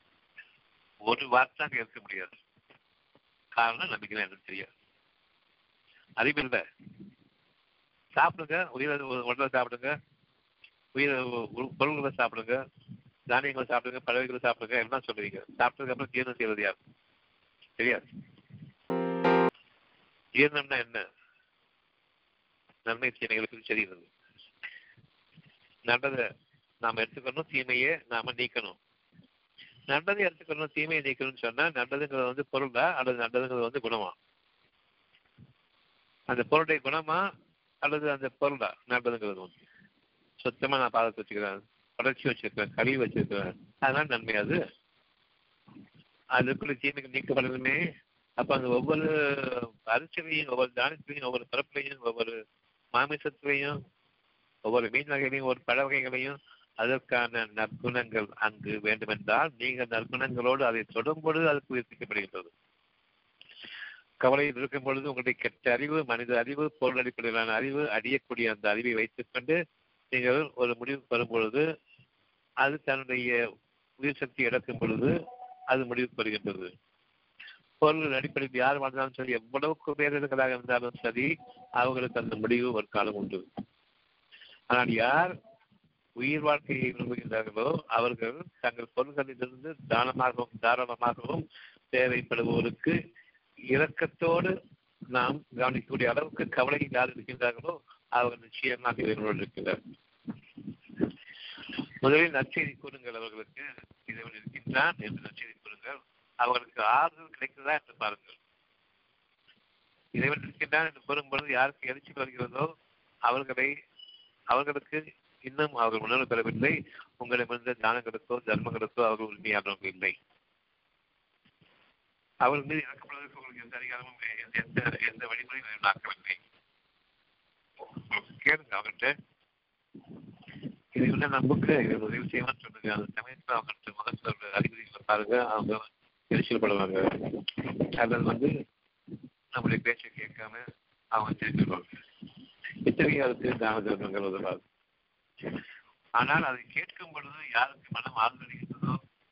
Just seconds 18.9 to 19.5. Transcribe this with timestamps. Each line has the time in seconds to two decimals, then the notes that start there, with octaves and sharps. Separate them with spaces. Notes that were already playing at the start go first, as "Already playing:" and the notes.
Already playing: F3 C4 G4 A#4
19.24 F3 C4 G4 A#4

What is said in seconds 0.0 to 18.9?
ஒரு வார்த்தை அங்க இருக்க முடியாது. காரணம் நம்பிக்கை எனக்கு தெரியாது. அறிவில்லை. சாப்பிடுங்க உயிரை உடலை சாப்பிடுங்க. உயிரை பொருள்களை சாப்பிடுங்க. தானியங்களை சாப்பிடுங்க பழவைகளை சாப்பிடுங்க எல்லாம் சொல்லுவீங்க சாப்பிட்டதுக்கு அப்புறம் ஜீரணம் செய்வது யார்? தெரியாது